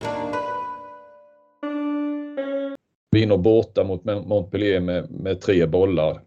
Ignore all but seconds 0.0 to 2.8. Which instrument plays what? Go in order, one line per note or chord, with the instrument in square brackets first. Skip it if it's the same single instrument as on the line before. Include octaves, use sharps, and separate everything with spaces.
[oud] D#2 A#3 D4
B4
[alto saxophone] D4
C#4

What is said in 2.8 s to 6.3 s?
Vinner borta mot Montpellier med, med tre bollar.